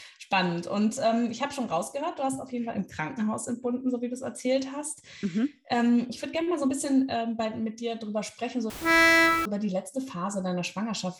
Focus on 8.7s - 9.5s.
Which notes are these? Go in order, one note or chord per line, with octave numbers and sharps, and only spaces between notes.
E4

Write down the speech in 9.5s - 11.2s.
über die letzte Phase deiner Schwangerschaft.